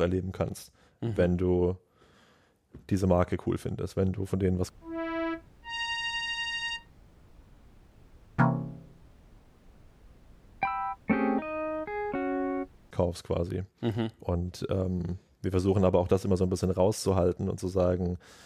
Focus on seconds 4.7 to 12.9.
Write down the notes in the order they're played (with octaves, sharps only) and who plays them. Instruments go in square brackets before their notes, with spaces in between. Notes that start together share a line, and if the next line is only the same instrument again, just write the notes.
[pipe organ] E4
A#5
[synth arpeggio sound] C3 E3 A#3 C#4
[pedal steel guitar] G5 B5 E6
A3 C4 C#4 G4 G#4
D#4 D#5
G#4
C#4 F#4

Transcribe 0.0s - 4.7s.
erleben kannst mhm. wenn du diese Marke cool findest, wenn du von denen was